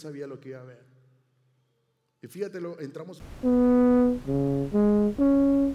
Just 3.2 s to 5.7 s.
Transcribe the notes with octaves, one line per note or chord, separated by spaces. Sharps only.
B3
C#3
G#3
C#4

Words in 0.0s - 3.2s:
sabía lo que iba a ver. Y fíjate, entramos